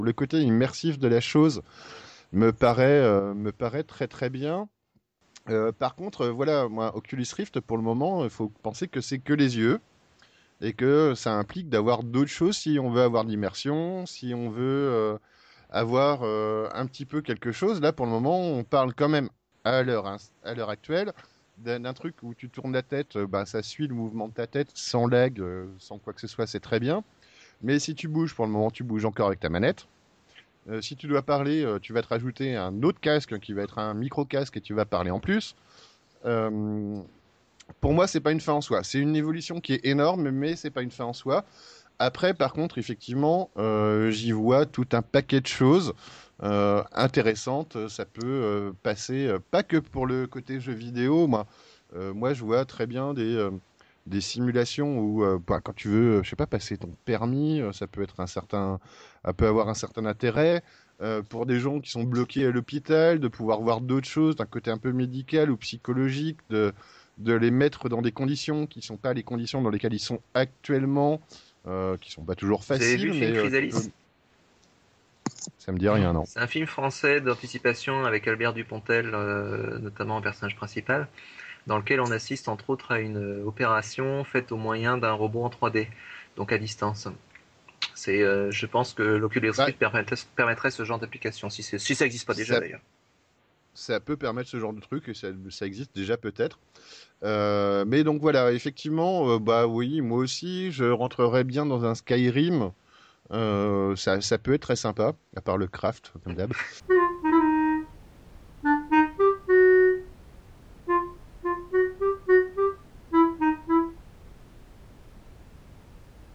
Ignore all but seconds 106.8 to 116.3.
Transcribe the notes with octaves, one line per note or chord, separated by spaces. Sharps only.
F#4
F4
D#4
E4
D#4
D4
D#4
G4
F#4
F4
F4
F#4
G4
F#4
G4
E4
D#4
E4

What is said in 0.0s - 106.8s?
le côté immersif de la chose me paraît euh, me paraît très très bien. Euh, par contre, euh, voilà, moi Oculus Rift pour le moment, il faut penser que c'est que les yeux et que ça implique d'avoir d'autres choses si on veut avoir de l'immersion, si on veut euh, avoir un petit peu quelque chose. Là, pour le moment, on parle quand même à l'heure hein, à l'heure actuelle d'un truc où tu tournes la tête, bah ça suit le mouvement de ta tête sans lag, sans quoi que ce soit, c'est très bien. Mais si tu bouges, pour le moment, tu bouges encore avec ta manette. Euh, si tu dois parler, euh, tu vas te rajouter un autre casque qui va être un micro casque et tu vas parler en plus. Euh, pour moi, c'est pas une fin en soi. C'est une évolution qui est énorme, mais c'est pas une fin en soi. Après, par contre, effectivement, j'y vois tout un paquet de choses intéressantes. Ça peut passer, pas que pour le côté jeu vidéo. Moi, moi, je vois très bien des des simulations où, euh, bah, quand tu veux, je sais pas, passer ton permis, euh, ça peut être un certain, ça peut avoir un certain intérêt. Euh, pour des gens qui sont bloqués à l'hôpital, de pouvoir voir d'autres choses, d'un côté un peu médical ou psychologique, de de les mettre dans des conditions qui sont pas les conditions dans lesquelles ils sont actuellement, euh, qui sont pas toujours faciles. vu mais euh, Chrysalis? ça me dit rien, non. C'est un film français d'anticipation avec Albert Dupontel, euh, notamment en personnage principal, dans lequel on assiste entre autres à une euh, opération faite au moyen d'un robot en 3D, donc à distance. C'est, euh, je pense que l'Oculus Bah. Rift permettrait, permettrait ce genre d'application, si, ça n'existe pas déjà d'ailleurs. ça peut permettre ce genre de truc et ça, ça existe déjà peut-être. Euh, mais donc voilà, effectivement, euh, bah oui, moi aussi, je rentrerais bien dans un Skyrim. Ça, ça peut être très sympa, à part le craft, comme d'hab,